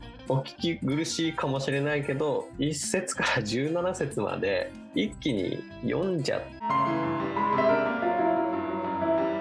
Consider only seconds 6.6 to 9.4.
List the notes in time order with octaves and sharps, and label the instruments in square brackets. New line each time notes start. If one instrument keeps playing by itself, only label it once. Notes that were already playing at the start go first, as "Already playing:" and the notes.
Already playing: [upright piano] A3 [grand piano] A#5
[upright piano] C#3 [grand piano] C6
[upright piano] E3
G2
G3
[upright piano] G#3 [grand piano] B5
[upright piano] C3
[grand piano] E5
[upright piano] D4 [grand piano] A#4
[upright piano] A#3
[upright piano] F#3 [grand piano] F4
[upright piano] F#3 [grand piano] E4
[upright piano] F#3
G2
F#3
F#2
[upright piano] E3 [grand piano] E4
[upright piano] G3